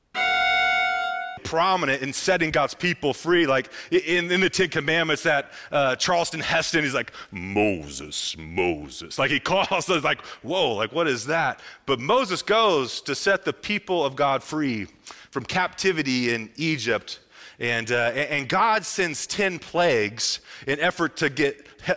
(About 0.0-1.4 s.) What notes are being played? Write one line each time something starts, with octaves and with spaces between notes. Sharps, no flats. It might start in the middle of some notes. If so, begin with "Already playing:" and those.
F5 F#5